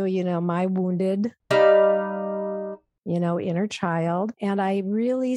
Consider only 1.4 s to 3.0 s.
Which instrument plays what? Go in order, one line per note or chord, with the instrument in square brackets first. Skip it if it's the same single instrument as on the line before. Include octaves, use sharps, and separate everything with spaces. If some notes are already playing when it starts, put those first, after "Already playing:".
[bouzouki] G3 D#4 F5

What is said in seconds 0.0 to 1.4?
you know my wounded